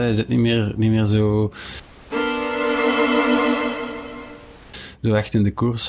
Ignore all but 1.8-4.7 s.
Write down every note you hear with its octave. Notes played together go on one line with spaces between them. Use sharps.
B3 D4 A#4 E5 C6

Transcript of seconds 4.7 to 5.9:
zo echt in de koers.